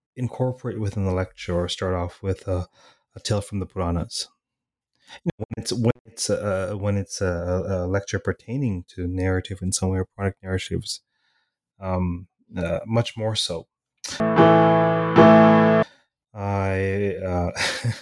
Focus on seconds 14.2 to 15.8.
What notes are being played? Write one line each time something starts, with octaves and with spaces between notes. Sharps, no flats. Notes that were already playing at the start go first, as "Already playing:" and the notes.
Already playing: A2 E3 A3
A2 E3 A3
A2 E3 A3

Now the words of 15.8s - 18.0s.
I uh,